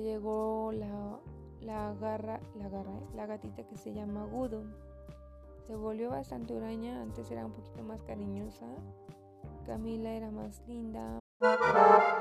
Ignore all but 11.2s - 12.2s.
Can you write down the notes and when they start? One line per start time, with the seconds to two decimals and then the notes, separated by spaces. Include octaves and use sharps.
11.43 A3 B4 F6
11.61 D#2 A#4 B4 D6
11.74 G3 G#3 A#3 A4
11.98 F5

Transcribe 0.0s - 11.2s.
llegó la, la garra, la garra, ¿eh? la gatita que se llama Gudo. Se volvió bastante huraña, antes era un poquito más cariñosa. Camila era más linda,